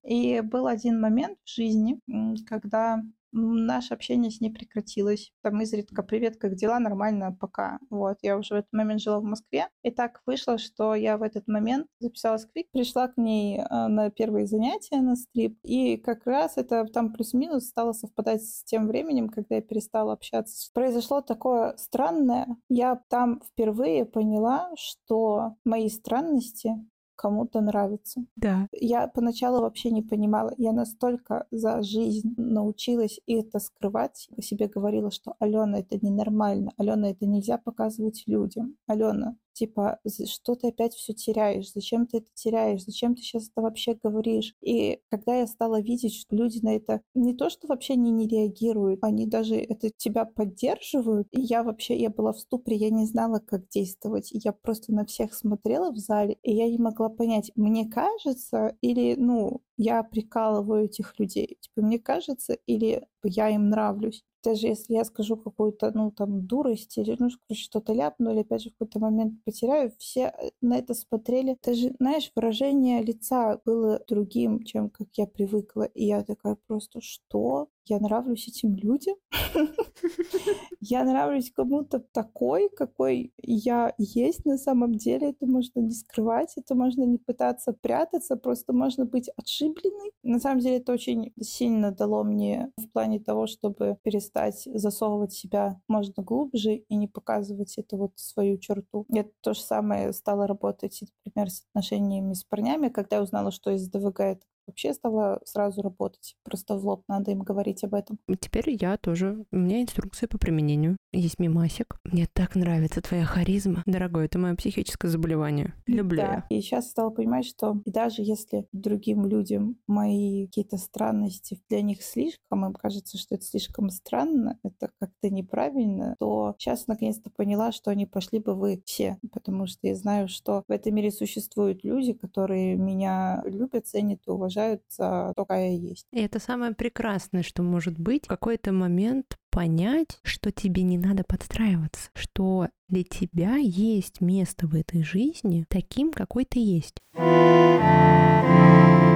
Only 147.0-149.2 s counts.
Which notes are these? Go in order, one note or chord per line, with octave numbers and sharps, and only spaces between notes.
E3 B3 F4
F2 D3 A3
F2 D3 F3 C4 E4